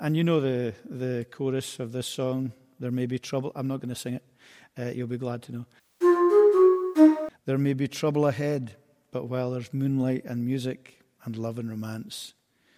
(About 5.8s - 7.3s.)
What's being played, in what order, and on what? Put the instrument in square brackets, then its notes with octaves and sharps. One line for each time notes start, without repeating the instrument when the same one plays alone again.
[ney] F4
G#4
F#4
D#4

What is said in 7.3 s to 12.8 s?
There may be trouble ahead, but while there's moonlight and music and love and romance,